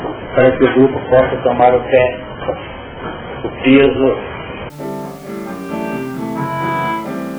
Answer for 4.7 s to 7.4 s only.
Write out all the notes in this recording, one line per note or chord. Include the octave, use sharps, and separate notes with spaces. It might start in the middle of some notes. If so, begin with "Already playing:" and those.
Already playing: D3
G3 C4 E4 A4
A1
A2 G3
F#2 G4
E3 A3 D4
C3
E3 A3
F#1 E4
F#2 E3 B3 F#4
A2
E3 G3 C4 G4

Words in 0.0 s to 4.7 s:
para que o grupo possa tomar o pé, o peso